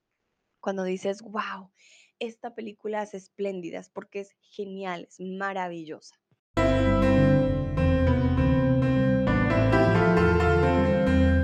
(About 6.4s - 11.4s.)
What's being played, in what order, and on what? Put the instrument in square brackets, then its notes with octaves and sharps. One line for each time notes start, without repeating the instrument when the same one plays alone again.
[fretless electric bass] G1 [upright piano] C4 E4
[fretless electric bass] G2
[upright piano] C4
[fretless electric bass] D3
F1
[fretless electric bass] E2 [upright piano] C4
[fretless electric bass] C3 [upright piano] B3
[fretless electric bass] D2 [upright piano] C4
[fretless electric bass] C3
[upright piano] C4
[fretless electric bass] G3
[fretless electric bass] A1 [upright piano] B3 D4
[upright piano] C4 E4
[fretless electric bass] A2
[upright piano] E4 G4
[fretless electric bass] F3
[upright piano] F4 A4
[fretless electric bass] E2 [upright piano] F4 A4
[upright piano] F4 A4
[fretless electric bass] D3
[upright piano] C4
[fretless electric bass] G3
[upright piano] C4
[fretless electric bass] E2 [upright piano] C4